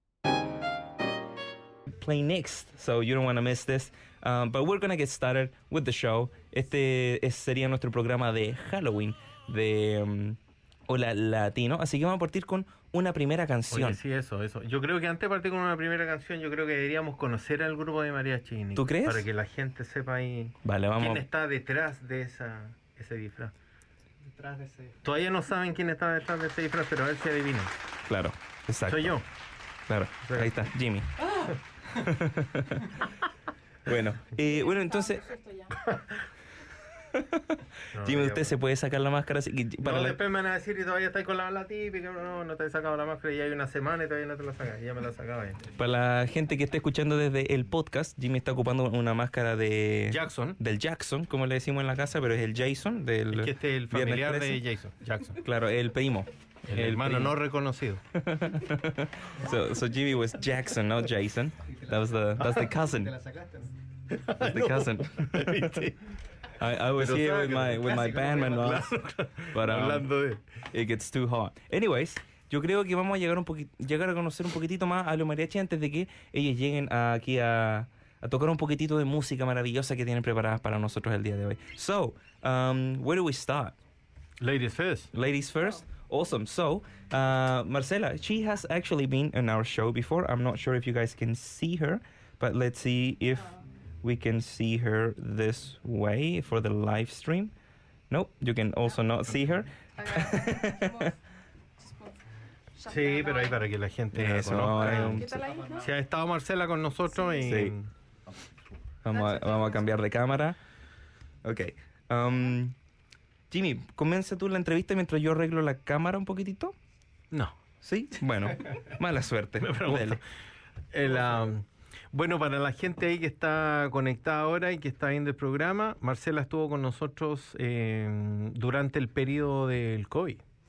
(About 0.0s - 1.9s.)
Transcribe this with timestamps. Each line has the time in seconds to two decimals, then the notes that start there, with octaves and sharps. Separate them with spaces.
0.24 D#2 C#3 G3 C4 D#4 G#5
0.62 F5
0.99 A#2 G3 A#3 C#4 D#5
1.37 C#5